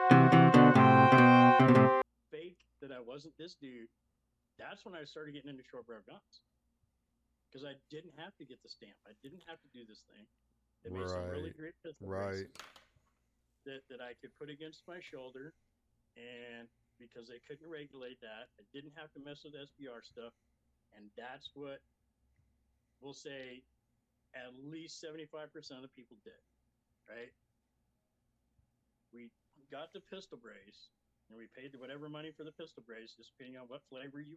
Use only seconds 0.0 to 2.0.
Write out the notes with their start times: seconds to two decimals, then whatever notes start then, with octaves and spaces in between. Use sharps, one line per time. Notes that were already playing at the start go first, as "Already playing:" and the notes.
Already playing: F#4 C5 F#5
0.11 C3 E3
0.32 C3 E3
0.54 B2 D3
0.75 A2 C3 F#4 C5 G5
1.12 C3
1.18 B2
1.60 C3 C4 G4 C5
1.68 B2
1.75 A2 C3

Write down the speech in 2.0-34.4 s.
fake that I wasn't this dude. That's when I started getting into short barrel guns because I didn't have to get the stamp. I didn't have to do this thing. It made some really great pistol Right. that, that I could put against my shoulder, and because they couldn't regulate that, I didn't have to mess with SBR stuff, and that's what we'll say at least 75% of the people did, right? We got the pistol brace, and we paid whatever money for the pistol brace, just depending on what flavor you